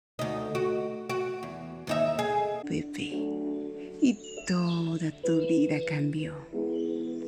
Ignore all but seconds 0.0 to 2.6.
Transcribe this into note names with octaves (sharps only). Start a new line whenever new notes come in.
D2 D#4
F#4
F#4
E2
D#2 D#4 E5
G#4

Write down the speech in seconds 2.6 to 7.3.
bebé y toda tu vida cambió.